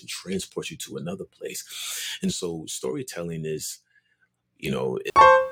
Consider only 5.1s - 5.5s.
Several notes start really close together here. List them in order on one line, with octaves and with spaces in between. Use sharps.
C#6 A5 C5